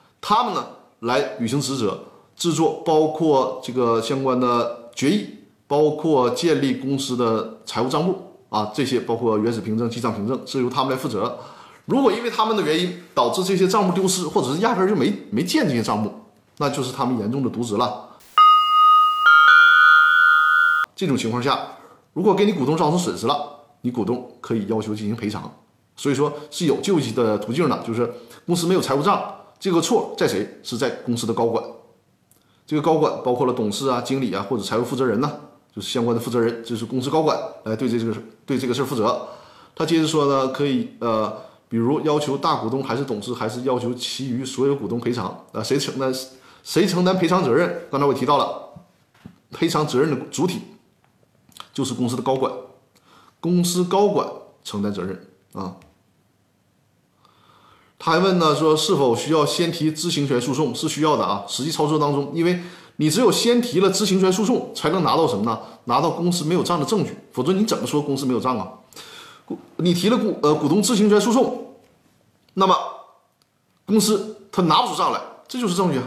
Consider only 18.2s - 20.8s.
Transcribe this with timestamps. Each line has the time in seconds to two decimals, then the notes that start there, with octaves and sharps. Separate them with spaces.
18.38 D#6
19.26 F6
19.48 F#6